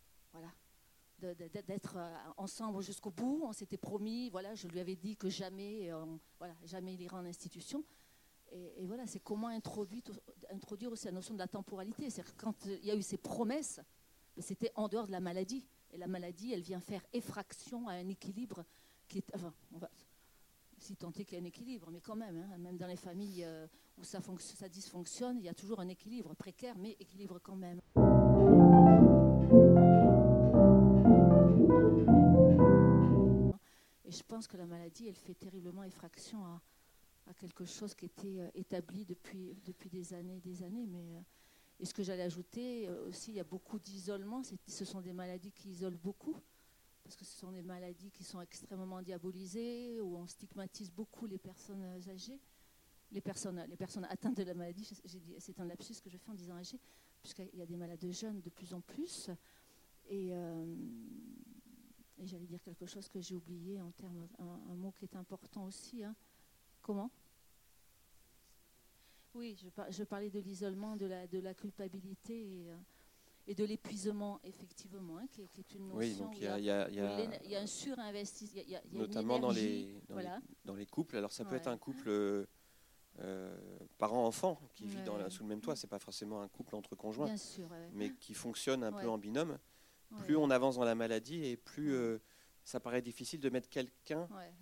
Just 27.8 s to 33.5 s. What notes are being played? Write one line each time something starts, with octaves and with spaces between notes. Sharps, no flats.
C2 B2 A3
G4
E1 E2 D3 F3 A3 F5
G5
G5
E5
C2 C3 E3 D5
F1 F2 C3 F3 A3 C5
F5
C2 B2 A3
C2 B2 G3 D5
C2 C3 F3 A3 F5
D5
B1 A2 E3
B4
A4
F1 E2 D3 F5
C5
E2 C3 G3 B4
C2 B2 G3